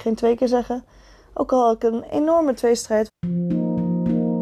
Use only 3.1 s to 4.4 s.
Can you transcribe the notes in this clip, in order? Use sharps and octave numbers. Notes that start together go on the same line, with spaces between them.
F3
A#3 D#4
F3
A#3 D#4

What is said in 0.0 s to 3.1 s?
geen twee keer zeggen. Ook al had ik een enorme tweestrijd,